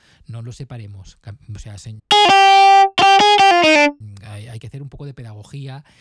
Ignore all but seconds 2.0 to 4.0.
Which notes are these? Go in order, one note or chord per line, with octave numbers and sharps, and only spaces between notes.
G#4
F4
G4
F4
G4
G#4
G4
F4
D#4
D4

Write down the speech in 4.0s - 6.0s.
hay que hacer un poco de pedagogía